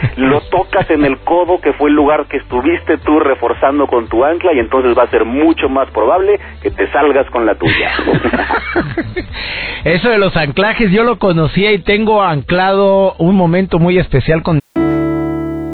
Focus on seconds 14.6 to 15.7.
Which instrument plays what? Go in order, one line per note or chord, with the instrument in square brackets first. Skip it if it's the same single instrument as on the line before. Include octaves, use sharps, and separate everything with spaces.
[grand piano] D2 D3 E4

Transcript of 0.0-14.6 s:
lo tocas en el codo, que fue el lugar que estuviste tú reforzando con tu ancla, y entonces va a ser mucho más probable que te salgas con la tuya. Eso de los anclajes, yo lo conocía y tengo anclado un momento muy especial con